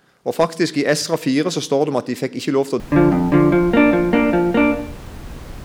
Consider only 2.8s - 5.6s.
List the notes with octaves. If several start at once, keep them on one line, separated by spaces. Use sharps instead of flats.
D3 F3
F2
D3 F3
F3
A#3 D4
F3
A#3 D4
F3
A#3 D4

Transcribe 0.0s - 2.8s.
Og faktisk I Esra 4 så står det om at de fikk ikke lov til